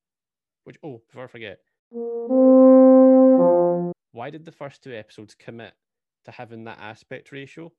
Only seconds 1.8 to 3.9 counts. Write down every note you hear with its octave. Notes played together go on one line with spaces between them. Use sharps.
A#3
C4
F3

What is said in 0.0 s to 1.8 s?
Which oh, before I forget,